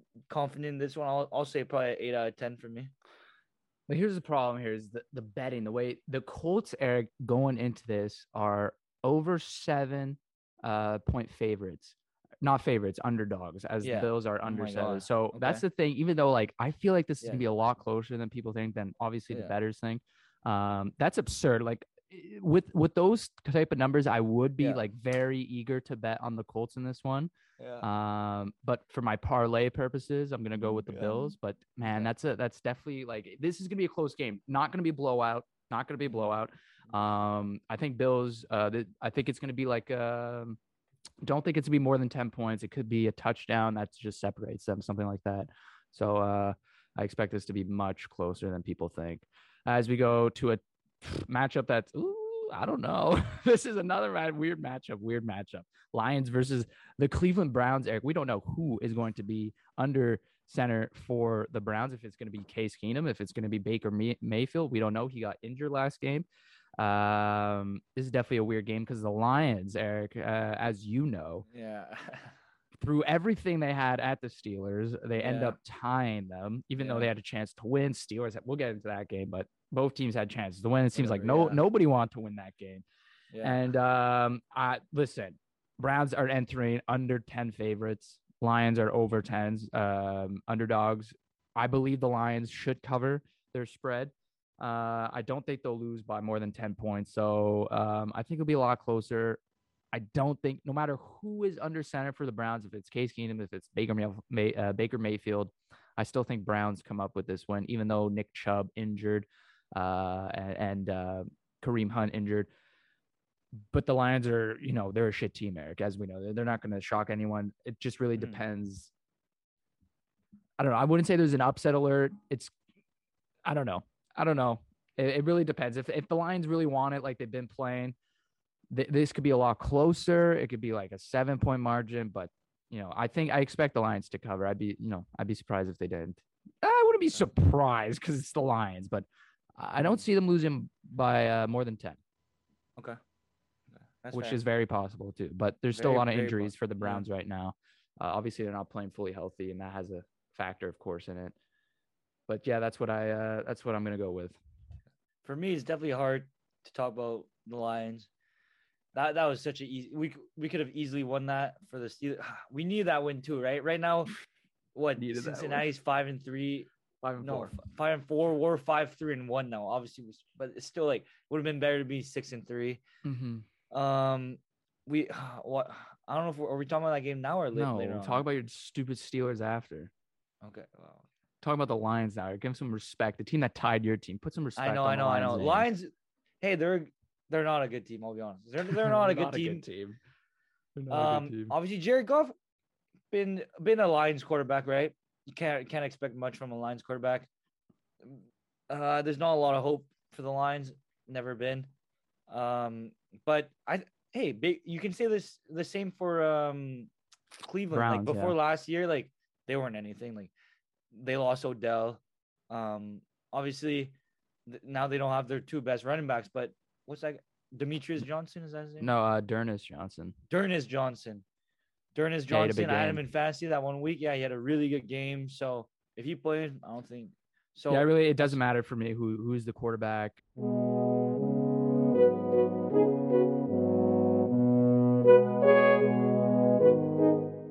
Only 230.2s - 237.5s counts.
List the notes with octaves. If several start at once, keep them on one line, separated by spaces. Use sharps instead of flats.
B2 G#3 B3
C#3 G#3 B3
G#2 F#3 B3 F#4 B4
F#4 B4
C#3 B3 D#4 G#4
F#4 B4
G#2 F#3 B3
B2 B3
B2 G#3 B3 F#4 B4
G#4 C#5
B2 G#3 B3
G#2 D#3 B3 F#4 B4
D#4 G#4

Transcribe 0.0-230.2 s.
confident in this one. I'll, I'll say probably eight out of ten for me. But here's the problem here is the, the betting, the way the Colts, Eric, going into this are over seven uh, point favorites. Not favorites, underdogs, as Yeah. the Bills are Oh under my seven. God. So Okay. that's the thing. Even though, like, I feel like this is Yeah. gonna be a lot closer than people think, than obviously the betters think. Um, that's absurd. Like with with those type of numbers, I would be Yeah. like very eager to bet on the Colts in this one. Yeah. Um, but for my parlay purposes, I'm gonna go with the Yeah. Bills. But man, Yeah. that's a that's definitely like this is gonna be a close game. Not gonna be a blowout. Not gonna be a blowout. Um, I think Bills. Uh, th- I think it's gonna be like um, don't think it's gonna be more than ten points. It could be a touchdown that just separates them, something like that. So uh, I expect this to be much closer than people think. As we go to a matchup that's ooh, I don't know. this is another weird matchup. Weird matchup. Lions versus the Cleveland Browns, Eric. We don't know who is going to be under center for the Browns. If it's going to be Case Keenum, if it's going to be Baker May- Mayfield, we don't know. He got injured last game. Um, this is definitely a weird game because the Lions, Eric, uh, as you know, Yeah. through everything they had at the Steelers, they end up tying them, even though they had a chance to win. Steelers, we'll get into that game, but both teams had chances to win. It seems like no yeah. nobody wanted to win that game. yeah. And um, I listen, Browns are entering under 10 favorites. Lions are over 10s, um, underdogs. I believe the Lions should cover their spread. Uh, I don't think they'll lose by more than 10 points. So um, I think it'll be a lot closer. I don't think, no matter who is under center for the Browns, if it's Case Keenum, if it's Baker, May, May, uh, Baker Mayfield, I still think Browns come up with this one, even though Nick Chubb injured uh, and, uh, Kareem Hunt injured but the Lions are, you know, they're a shit team, Eric, as we know. They're, they're not going to shock anyone. It just really Mhm. depends. I don't know. I wouldn't say there's an upset alert. It's, I don't know. I don't know. It, it really depends. If if the Lions really want it, like they've been playing, th- this could be a lot closer. It could be like a seven point margin, but you know, I think I expect the Lions to cover. I'd be, you know, I'd be surprised if they didn't. I wouldn't be surprised because it's the Lions, but I don't see them losing by uh, more than ten okay. That's which fair. is very possible too. But there's still Very, a lot of injuries for the yeah. Browns right now. Uh, obviously, they're not playing fully healthy, and that has a factor, of course, in it. But yeah, that's what I uh, that's what I'm gonna go with. for me. It's definitely hard to talk about the Lions. That that was such a easy. We we could have easily won that for the Steelers. We need that win too, right? Right now, what Needed. Cincinnati's five and three. Five and No, four. five and four. We're five three and one now. Obviously, was- but it's still like would have been better to be six and three. Mm-hmm. Um, we what I don't know if we're, are we talking about that game now or No, later. talk about your stupid Steelers after. Okay, well, Talk about the Lions now. Give them some respect. The team that tied your team. Put some respect. I know, I know, I know. names. Lions. Hey, they're they're not a good team. I'll be honest. They're they're not a good team. team. They're not a good Um, team. obviously Jared Goff been been a Lions quarterback, right? You can't can't expect much from a Lions quarterback. Uh, there's not a lot of hope for the Lions. Never been. Um, but I hey, big, you can say this the same for um Cleveland. Browns, like before yeah. last year, like they weren't anything. Like they lost Odell. Um, obviously, now they don't have their two best running backs. But what's that? Demetrius Johnson is that his name? No, uh, D'Ernest Johnson. D'Ernest Johnson. D'Ernest Yeah, he had a Johnson. I had him in fantasy that one week. Yeah, he had a really good game. So if he plays, I don't think so. yeah, really, it doesn't matter for me who who's the quarterback.